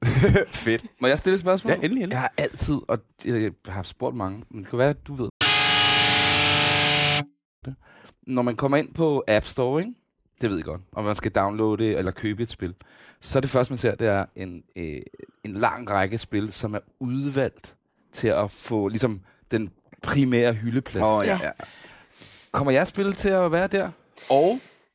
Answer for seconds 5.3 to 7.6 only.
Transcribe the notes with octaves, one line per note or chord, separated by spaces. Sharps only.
D3 G#4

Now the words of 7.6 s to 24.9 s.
det. Når man kommer ind på App Store, ikke? det ved jeg godt, og man skal downloade eller købe et spil, så er det første, man ser, det er en, øh, en lang række spil, som er udvalgt til at få ligesom den primære hyldeplads. Oh, ja, Ja. ja. Kommer jeg spil til at være der? Og